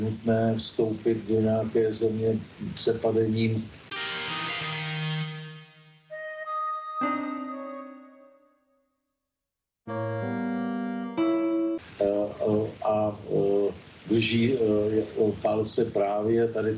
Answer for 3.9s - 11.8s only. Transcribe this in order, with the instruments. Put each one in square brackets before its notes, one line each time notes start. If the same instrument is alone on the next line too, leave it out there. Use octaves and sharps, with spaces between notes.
[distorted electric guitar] G4 A#4
E3 D#4
B4 F5
D#3
[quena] D#5
D#6
[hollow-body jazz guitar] C4 D4 D#4
[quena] C#5
[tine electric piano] A2 C#5 [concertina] A#3
[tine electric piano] G3 B3
[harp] E4 [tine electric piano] C#5